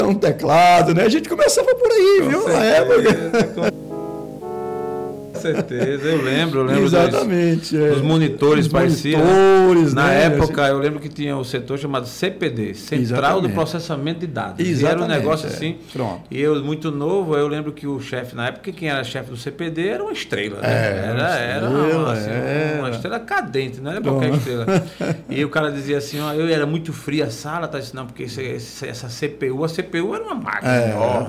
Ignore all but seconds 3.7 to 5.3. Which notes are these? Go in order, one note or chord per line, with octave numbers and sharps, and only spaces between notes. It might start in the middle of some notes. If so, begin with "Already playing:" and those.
Already playing: C#2 C3 D#3 G#3 C4
E4 G#4
G#1 F#2 C#3 G#3 F#4 A4